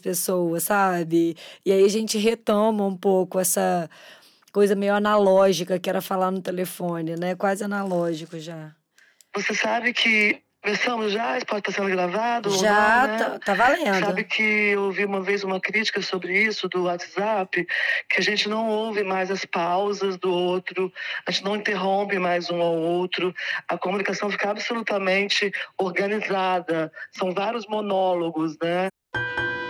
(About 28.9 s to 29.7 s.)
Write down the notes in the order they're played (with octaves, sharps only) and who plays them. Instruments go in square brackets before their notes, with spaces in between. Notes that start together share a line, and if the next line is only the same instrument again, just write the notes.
[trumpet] B4 [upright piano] G6
[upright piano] G6